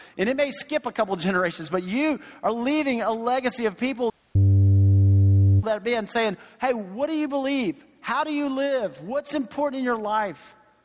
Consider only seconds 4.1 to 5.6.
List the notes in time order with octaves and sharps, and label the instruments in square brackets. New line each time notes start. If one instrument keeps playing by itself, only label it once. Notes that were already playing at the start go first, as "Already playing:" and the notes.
[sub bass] G2